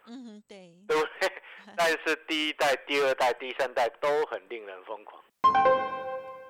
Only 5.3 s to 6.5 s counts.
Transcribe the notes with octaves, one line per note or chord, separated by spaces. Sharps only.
C6
G5
C5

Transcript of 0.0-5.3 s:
嗯哼，对，对不对？但是第一代、第二代、第三代都很令人疯狂。